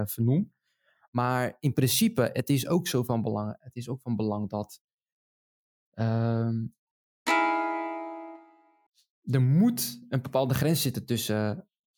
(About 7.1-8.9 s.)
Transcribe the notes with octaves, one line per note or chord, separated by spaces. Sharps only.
D#4 E4 G#4 F5